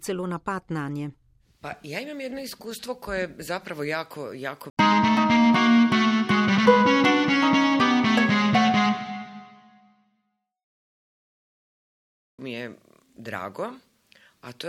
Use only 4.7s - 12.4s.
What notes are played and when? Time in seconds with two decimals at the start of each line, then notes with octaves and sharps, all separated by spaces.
4.79 G#3 D#4
5.04 A3
5.17 D#4
5.30 A#3
5.54 A#3 F#4
5.92 A3 F#4
6.29 G#3 F#4
6.48 G3
6.58 A3
6.67 G#3 B4
6.86 C#4
7.04 D4 F#4
7.29 C#4
7.42 D#4
7.54 C#4
7.80 B3 G4
8.04 A3
8.17 C#5
8.30 G#3
8.54 A3 F#5
8.74 G#3